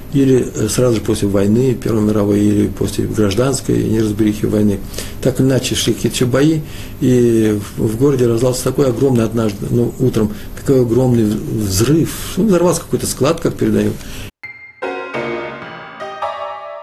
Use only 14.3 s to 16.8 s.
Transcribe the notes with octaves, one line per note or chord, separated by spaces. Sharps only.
C7
C#4 F#4 A#4 C5
C#2 A#3 D4 F4 D#5 C#7
A1
G4 D#5
D5 E5 G#5 A#5 C#6 D6